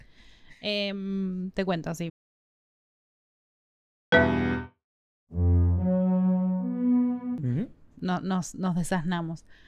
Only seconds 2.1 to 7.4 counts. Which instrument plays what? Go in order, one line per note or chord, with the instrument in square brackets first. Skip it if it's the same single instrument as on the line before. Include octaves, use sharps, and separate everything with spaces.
[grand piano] E2 G2 B2 [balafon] B4 E5
[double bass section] F2
F#3
B3